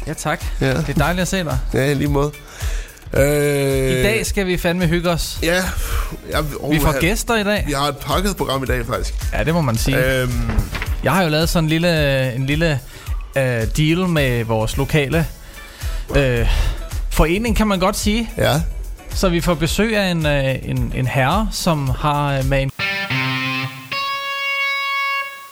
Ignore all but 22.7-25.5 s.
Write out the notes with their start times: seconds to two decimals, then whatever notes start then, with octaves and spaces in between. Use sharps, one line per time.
22.80 G3
23.11 C3
23.93 C#5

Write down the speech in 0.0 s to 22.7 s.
Ja, tak. Ja. Det er dejligt at se dig. Ja, lige måde. Øh, I dag skal vi fandme hygge os. Ja. Jeg, oh, Vi får gæster i dag. Vi har et pakket program i dag, faktisk. Ja, det må man sige. Øhm, Jeg har jo lavet sådan en lille, en lille uh, deal med vores lokale uh, forening, kan man godt sige. ja. Så vi får besøg af en, uh, en, en herre, som har uh, med en